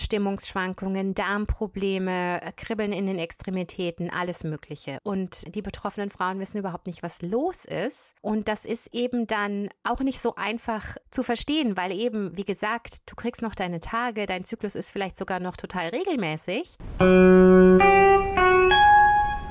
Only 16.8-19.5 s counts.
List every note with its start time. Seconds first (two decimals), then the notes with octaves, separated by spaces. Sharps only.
17.01 F#3
17.80 G4
18.37 F#4
18.71 G#5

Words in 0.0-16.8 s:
Stimmungsschwankungen Erkrankungen, Darmprobleme, Kribbeln in den Extremitäten, alles Mögliche. Und die betroffenen Frauen wissen überhaupt nicht, was los ist. Und das ist eben dann auch nicht so einfach zu verstehen, weil eben, wie gesagt, du kriegst noch deine Tage, dein Zyklus ist vielleicht sogar noch total regelmäßig.